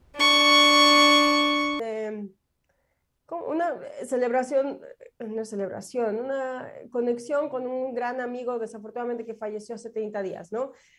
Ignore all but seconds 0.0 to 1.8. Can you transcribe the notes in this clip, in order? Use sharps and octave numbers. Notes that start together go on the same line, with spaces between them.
D4 C#6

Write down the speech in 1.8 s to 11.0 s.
Em, como una celebración, una celebración, una conexión con un gran amigo desafortunadamente que falleció hace 30 días, ¿no?